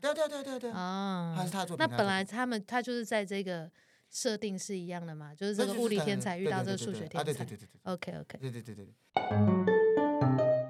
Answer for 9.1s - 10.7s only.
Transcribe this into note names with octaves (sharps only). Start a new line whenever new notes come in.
F#5
G#2
F#3
A4
D4
C3
D#5